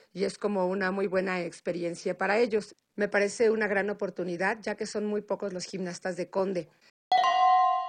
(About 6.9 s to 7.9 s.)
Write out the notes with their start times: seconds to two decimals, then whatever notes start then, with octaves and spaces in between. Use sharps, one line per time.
7.12 F#5
7.18 F5
7.24 C6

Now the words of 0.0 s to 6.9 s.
y es como una muy buena experiencia para ellos. Me parece una gran oportunidad ya que son muy pocos los gimnastas de Conde.